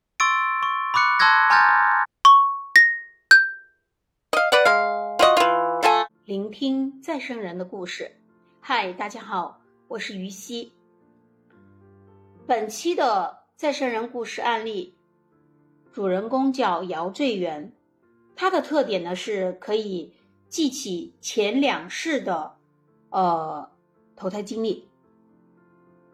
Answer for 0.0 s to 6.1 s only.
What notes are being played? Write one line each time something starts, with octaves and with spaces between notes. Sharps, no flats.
C6 C#6 E6 A6 D7
C#6
B5 C#6 D6 F#6 C#7
A5 C6 E6 F#6 G#6 A#6
G#5 A#5 C6 F6 G6 A6
C#6
A#6
G6
D#5 F5
B4 D5 F#5
G#3 F5
F4 F#4 D#5
E3 F4
A3 F4 A4 G#5